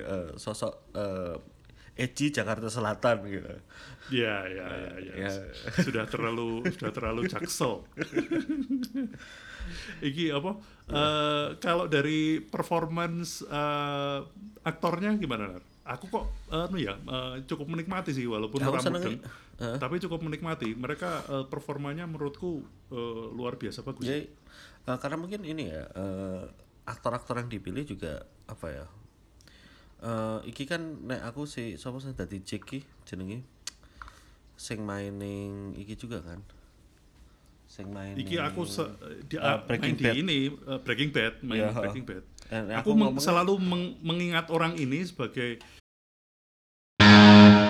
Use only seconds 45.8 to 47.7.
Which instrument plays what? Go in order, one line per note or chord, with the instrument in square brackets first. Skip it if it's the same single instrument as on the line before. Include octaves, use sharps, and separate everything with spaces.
[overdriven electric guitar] G#2